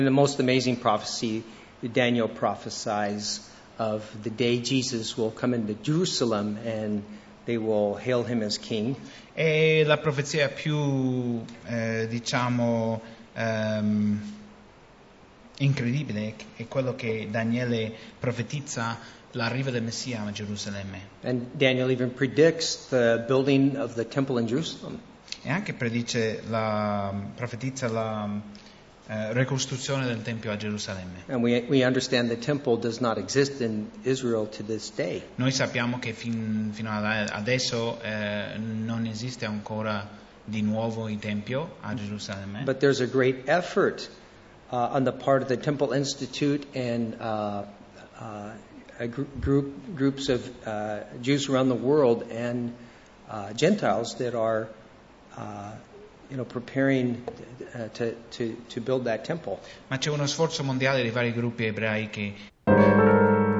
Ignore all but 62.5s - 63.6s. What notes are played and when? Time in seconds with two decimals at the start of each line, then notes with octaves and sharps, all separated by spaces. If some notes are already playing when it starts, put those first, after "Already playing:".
62.67 G#2 D#3 G3 C5
62.78 C#5
62.87 C5
62.98 A4
63.06 A#4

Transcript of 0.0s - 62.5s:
the most amazing prophecy, Daniel prophesies of the day Jesus will come into Jerusalem and they will hail him as king. E la profezia più, eh, diciamo, ehm, incredibile è quello che Daniele profetizza l'arrivo del Messia a Gerusalemme. And Daniel even predicts the building of the temple in Jerusalem. E anche predice la, profetizza la eh, ricostruzione del Tempio a Gerusalemme. And we, we understand the temple does not exist in Israel to this day. Noi sappiamo che fin- fino ad adesso eh, non esiste ancora di nuovo il Tempio a Gerusalemme. But there's a great effort uh, on the part of the Temple Institute and uh, uh, a gr- group, groups of uh, Jews around the world and uh, Gentiles that are, uh, you know, preparing uh, to, to, to build that temple. Ma c'è uno sforzo mondiale di vari gruppi ebraici,